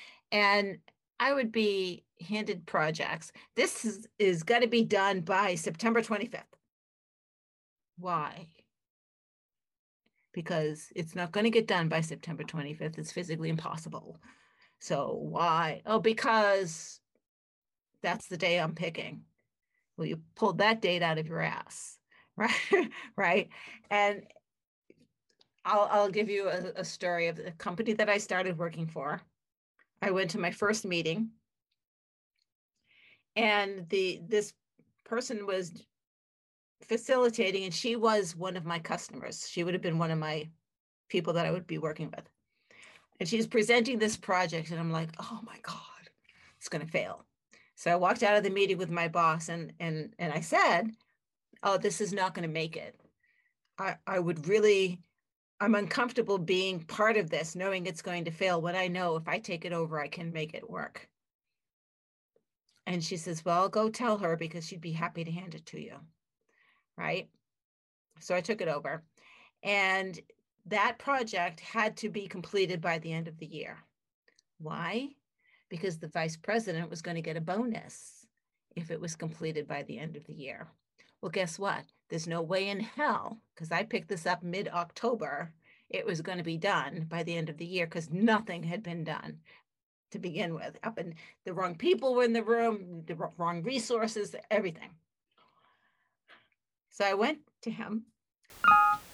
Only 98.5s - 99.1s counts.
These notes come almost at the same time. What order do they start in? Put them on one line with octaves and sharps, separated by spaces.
F6 D#6 G#5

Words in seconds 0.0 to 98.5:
And I would be handed projects. This is, is going to be done by September 25th. Why? Because it's not going to get done by September 25th. It's physically impossible. So why? Oh, because that's the day I'm picking. Well, you pulled that date out of your ass, right? right. And I'll, I'll give you a, a story of the company that I started working for. I went to my first meeting and the this person was facilitating and she was one of my customers she would have been one of my people that i would be working with and she's presenting this project and i'm like oh my god it's going to fail so i walked out of the meeting with my boss and and and i said oh this is not going to make it i i would really i'm uncomfortable being part of this knowing it's going to fail when i know if i take it over i can make it work and she says, Well, go tell her because she'd be happy to hand it to you. Right. So I took it over. And that project had to be completed by the end of the year. Why? Because the vice president was going to get a bonus if it was completed by the end of the year. Well, guess what? There's no way in hell, because I picked this up mid October, it was going to be done by the end of the year because nothing had been done to begin with. Up and the wrong people were in the room, the wrong resources, everything. So I went to him